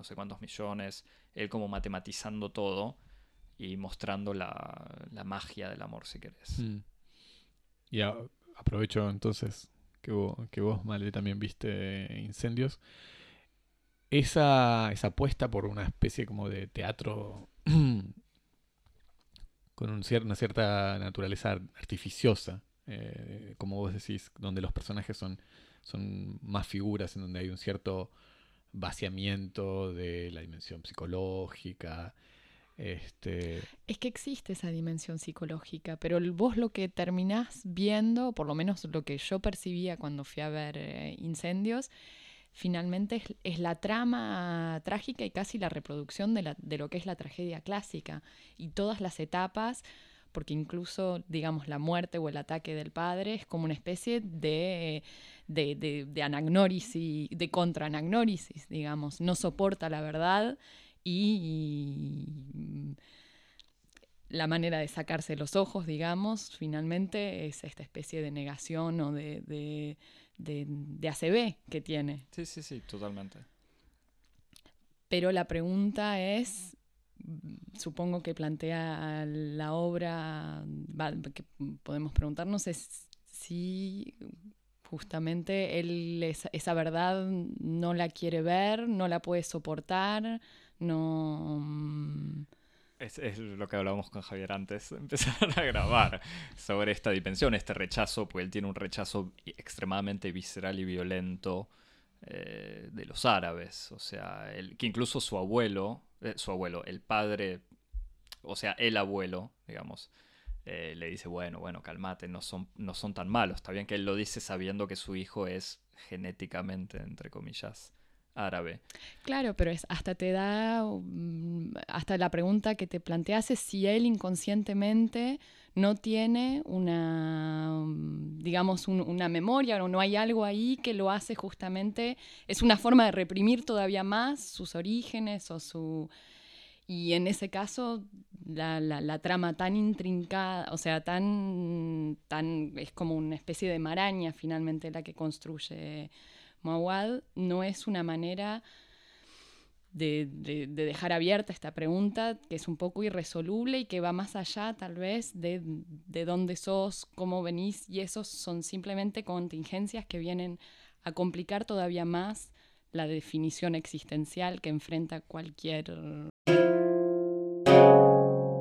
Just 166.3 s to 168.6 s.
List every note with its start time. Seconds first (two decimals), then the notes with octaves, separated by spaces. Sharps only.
166.47 F3 E4 F4
167.66 C#3 F#3 G#3 C4